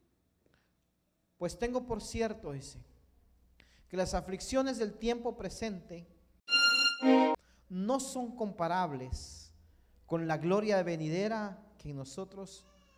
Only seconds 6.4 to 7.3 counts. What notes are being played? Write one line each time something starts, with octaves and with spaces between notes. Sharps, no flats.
F6
C4 D#4 A#4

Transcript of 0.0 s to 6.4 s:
Pues tengo por cierto, dice, que las aflicciones del tiempo presente